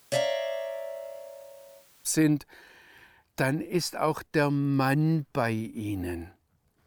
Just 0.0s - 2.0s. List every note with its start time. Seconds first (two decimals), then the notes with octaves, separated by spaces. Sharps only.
0.12 C#5 D5 E5 F5 G#5 A#5